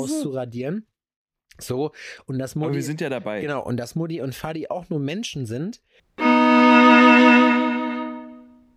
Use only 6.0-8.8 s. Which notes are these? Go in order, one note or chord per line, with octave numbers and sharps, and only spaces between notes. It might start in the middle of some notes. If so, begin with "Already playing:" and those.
B3 D#4